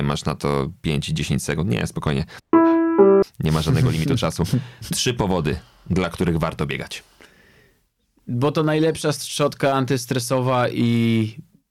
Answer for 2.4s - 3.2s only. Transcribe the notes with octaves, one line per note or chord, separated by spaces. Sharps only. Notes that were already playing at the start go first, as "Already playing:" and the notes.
E4
G3